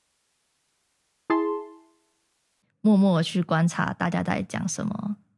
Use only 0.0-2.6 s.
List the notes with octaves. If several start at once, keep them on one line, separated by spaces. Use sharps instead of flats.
E4 G#4 A5 C6